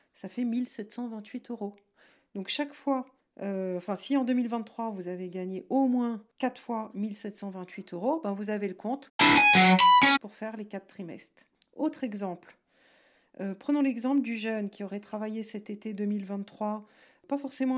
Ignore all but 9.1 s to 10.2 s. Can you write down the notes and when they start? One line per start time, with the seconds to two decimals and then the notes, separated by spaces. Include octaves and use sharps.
9.21 D4 E4
9.38 G#5
9.55 F#3
9.80 B5
10.03 C#4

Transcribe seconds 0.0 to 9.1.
ça fait 1728 euros. Donc chaque fois, euh, enfin si en 2023 vous avez gagné au moins 4 fois 1728 euros, ben vous avez le compte